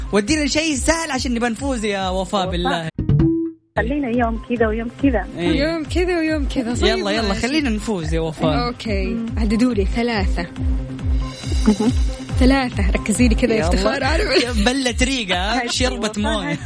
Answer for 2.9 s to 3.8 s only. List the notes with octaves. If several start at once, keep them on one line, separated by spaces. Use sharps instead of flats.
D#4
D3
E4